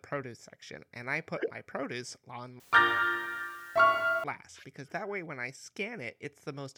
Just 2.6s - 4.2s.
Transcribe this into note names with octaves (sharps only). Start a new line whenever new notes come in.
D6 F6 G6 A6 A#6
E5 C#6 F6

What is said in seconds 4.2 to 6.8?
last because that way when I scan it it's the most